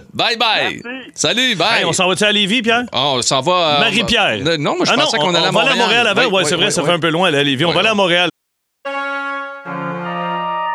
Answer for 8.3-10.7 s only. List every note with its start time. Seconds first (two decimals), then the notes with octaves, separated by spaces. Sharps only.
8.86 C#4 C#5
9.66 D3 F3 C#4
10.05 D5 D#5 A#5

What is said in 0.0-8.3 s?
Bye bye. Merci. Salut, bye. Hey, on s'en va-tu à Lévis, Pierre? Ah, on s'en va. euh, Marie-Pierre. on va- Non, moi, je Ah pensais non, qu'on on- allait à on va Montréal. aller à Montréal avant. Oui, Ouais, c'est vrai, ça fait un peu loin, là, Lévis. On va aller à. Montréal.